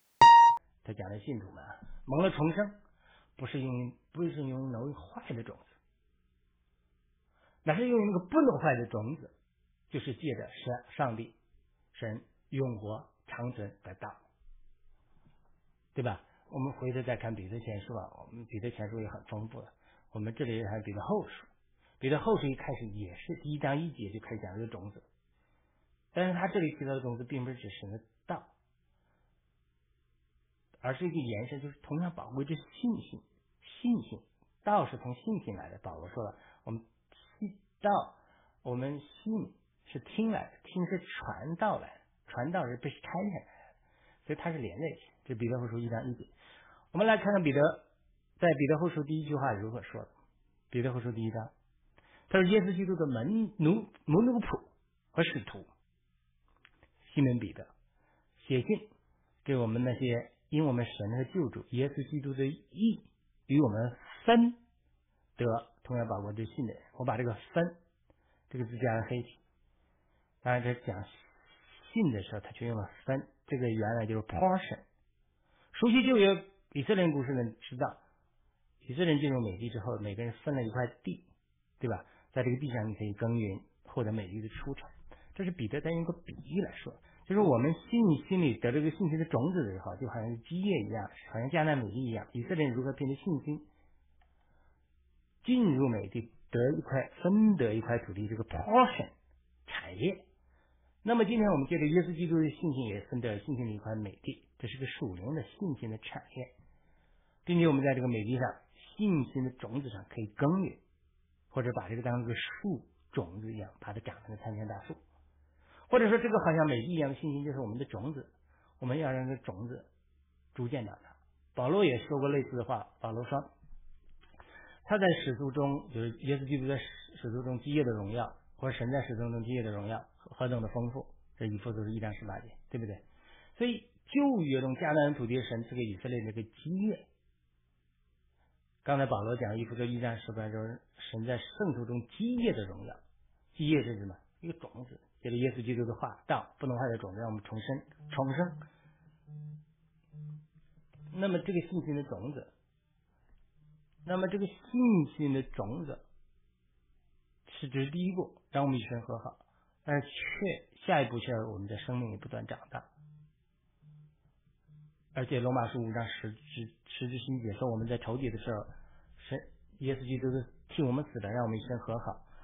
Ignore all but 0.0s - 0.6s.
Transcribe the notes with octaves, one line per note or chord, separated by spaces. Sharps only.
A#5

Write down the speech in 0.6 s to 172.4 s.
他讲的信徒们蒙了重生，不是用不是用能坏的种子，那是用那个不能坏的种子，就是借着神上帝神永活长存的道，对吧？我们回头再看彼得前书啊，我们彼得前书也很丰富的。我们这里还有彼得后书。”彼得后书一开始也是第一章一节就开始讲这个种子，但是他这里提到的种子并不是指神的道，而是一个延伸，就是同样宝贵的信心。信心道是从信心来的。保罗说了，我们信道，我们信是听来的，听是传道来的，传道人被拆下来，所以他是连在一起。这彼得后书一章一节，我们来看看彼得在彼得后书第一句话如何说的。彼得后书第一章。他是耶稣基督的门奴、门奴仆和使徒，西门彼得写信给我们那些因我们神的救主耶稣基督的义与我们分得同样宝贵的信的人。我把这个分这个字加了黑体，当然，这讲 进的时候，他却用了分，这个原来就是 portion。熟悉旧约以色列人故事呢，知道以色列人进入美地之后，每个人分了一块地，对吧？在这个地上你可以耕耘，获得美丽的出产。这是彼得在用个比喻来说，就是我们心里心里得这个信心的种子的时候，就好像是基业一样，好像迦南美地一样。以色列人如何凭着信心进入美地，得一块分得一块土地，这个 portion 产业。那么今天我们借着耶稣基督的信心，也分得信心的一块美地，这是个属灵的信心的产业，并且我们在这个美地上信心的种子上可以耕耘，或者把这个当个树种子一样，把它长成参天大树。或者说，这个好像美丽一样的信心，就是我们的种子。我们要让这种子逐渐长大。保罗也说过类似的话。保罗说，他在使徒中，就是耶稣基督在使使徒中基业的荣耀，或神在使徒中基业的荣耀何等的丰富。这一幅都是一章十八节，对不对？所以旧约中迦南土地神赐给以色列那个基业。刚才保罗讲一幅就一章十八节，神在圣徒中基业的荣耀。基业是什么？一个种子。这个耶稣基督的话，道不能坏的种子，让我们重生，重生。那么这个信心的种子，那么这个信心的种子，是这是第一步，让我们与神和好。但是却下一步却我们的生命也不断长大。而且罗马书五章十十十之心解说，我们在仇敌的时候，神耶稣基督是替我们死的，让我们与神和好。